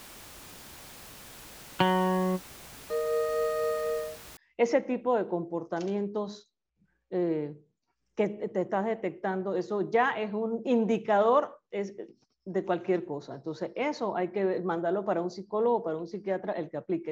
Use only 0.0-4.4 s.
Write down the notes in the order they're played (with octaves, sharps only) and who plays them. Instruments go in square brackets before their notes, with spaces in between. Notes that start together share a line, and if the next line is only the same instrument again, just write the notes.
[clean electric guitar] F#3
[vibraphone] A#4 [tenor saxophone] D#5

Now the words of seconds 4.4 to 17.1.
Ese tipo de comportamientos eh, que te estás detectando, eso ya es un indicador es, de cualquier cosa. Entonces, eso hay que mandarlo para un psicólogo, para un psiquiatra, el que aplique.